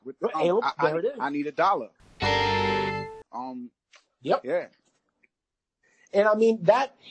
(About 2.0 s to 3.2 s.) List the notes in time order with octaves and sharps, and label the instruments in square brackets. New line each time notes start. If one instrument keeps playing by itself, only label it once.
[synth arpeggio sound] G1 G3 C7 [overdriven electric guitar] F#4 A#4 [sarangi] A4